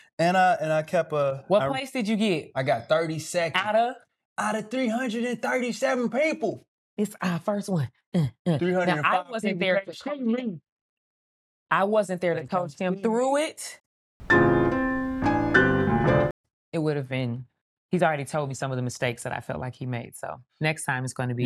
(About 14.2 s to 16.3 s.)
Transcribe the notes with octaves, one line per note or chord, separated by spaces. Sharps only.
A1 C#3 C4 F4 A6
C4
A1 D4 G#5
G1 C4 G4 F#6 G6 A6
D2 A#2
E1 C#2 D3 C5 D5